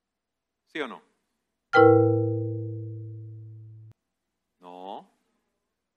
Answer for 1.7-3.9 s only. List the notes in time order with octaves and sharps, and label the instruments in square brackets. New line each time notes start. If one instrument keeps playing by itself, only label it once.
[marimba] A2 E4 A#4 B4 G5 F6